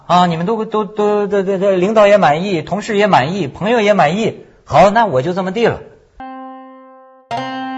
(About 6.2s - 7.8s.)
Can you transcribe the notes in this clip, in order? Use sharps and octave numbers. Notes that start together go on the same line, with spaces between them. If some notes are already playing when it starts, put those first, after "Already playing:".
Already playing: C4
A#3
C4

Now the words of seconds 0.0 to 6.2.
啊，你们都都都都都领导也满意，同事也满意，朋友也满意，好，那我就这么地了。